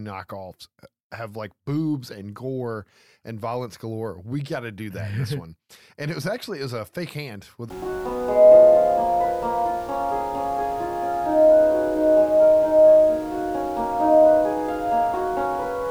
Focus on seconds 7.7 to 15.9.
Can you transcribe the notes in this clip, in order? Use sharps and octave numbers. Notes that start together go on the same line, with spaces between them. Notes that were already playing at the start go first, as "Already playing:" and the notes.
Already playing: F#3 C#4
F#4
B3
G#3
F3
F4
A#3
B4
A#3
F4
C#4
G#4
C#4
G#4
F4
C#4
D#4
B4
F#4
D#4
G#3
A#4
D#4
C#5
A#3
F#4
C#4
A#3
D#4
B4
G#4
F5
A#3
F#4
C#4
B4